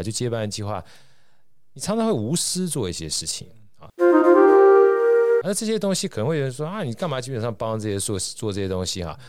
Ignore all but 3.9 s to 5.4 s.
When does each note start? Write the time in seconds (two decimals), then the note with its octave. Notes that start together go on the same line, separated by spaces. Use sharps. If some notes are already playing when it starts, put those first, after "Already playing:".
4.00 F4 C5
4.13 D#4
4.24 F4 C5
4.35 G4
4.47 A#4